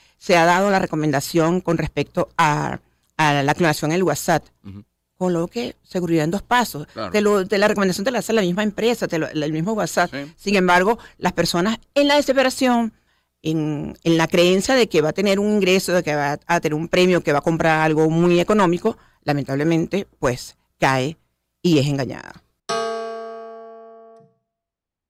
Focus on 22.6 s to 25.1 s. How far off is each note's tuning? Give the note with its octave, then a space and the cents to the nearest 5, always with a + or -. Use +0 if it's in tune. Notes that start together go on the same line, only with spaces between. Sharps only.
A3 +45 G#4 +0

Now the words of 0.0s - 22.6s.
Se ha dado la recomendación con respecto a, la aclaración en el WhatsApp. Coloque seguridad en dos pasos. De, la recomendación te la hace la misma empresa, el mismo WhatsApp. Sin embargo, las personas en la desesperación, en, la creencia de que va a tener un ingreso, de que va a tener un premio, que va a comprar algo muy económico, lamentablemente, pues cae y es engañada.